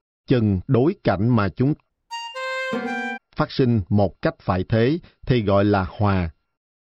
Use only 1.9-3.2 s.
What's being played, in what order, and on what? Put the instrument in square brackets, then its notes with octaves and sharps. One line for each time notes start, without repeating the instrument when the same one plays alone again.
[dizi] A#5
C5
[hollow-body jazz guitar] A#3 B3
[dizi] G5